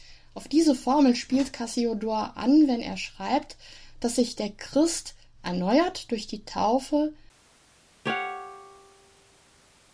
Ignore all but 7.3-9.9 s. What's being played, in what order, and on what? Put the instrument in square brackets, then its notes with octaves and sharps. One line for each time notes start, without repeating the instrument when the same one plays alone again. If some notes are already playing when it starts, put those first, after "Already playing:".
[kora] G4 C#5 F5 F#5